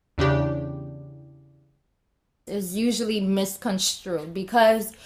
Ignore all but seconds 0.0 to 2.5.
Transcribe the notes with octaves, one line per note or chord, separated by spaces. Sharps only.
E2 C#3 D4 G4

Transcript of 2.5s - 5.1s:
is usually misconstrued because